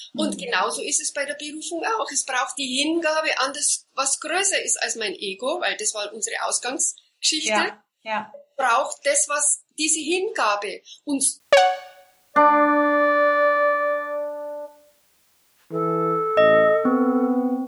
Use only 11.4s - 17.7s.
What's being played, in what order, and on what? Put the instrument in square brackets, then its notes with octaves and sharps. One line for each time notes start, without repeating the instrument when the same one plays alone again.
[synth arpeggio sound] C#5 F#5
[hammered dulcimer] D4 [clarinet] D5
[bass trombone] E3 [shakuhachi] A4
[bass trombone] A1 [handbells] D#5
[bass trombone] B3 [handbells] C4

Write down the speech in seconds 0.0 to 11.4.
Und mhm. genauso ist es bei der Berufung auch. Es braucht die Hingabe an das, was größer ist als mein Ego, weil das war unsere Ausgangsgeschichte. Ja, ja braucht das, was diese Hingabe und